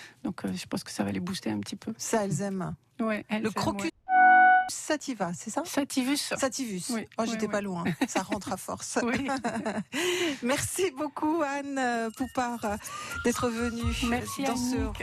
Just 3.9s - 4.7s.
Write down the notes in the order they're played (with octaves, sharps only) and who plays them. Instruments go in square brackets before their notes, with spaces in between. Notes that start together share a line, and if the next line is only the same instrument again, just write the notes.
[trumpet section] A#3 C#4 E4 F#5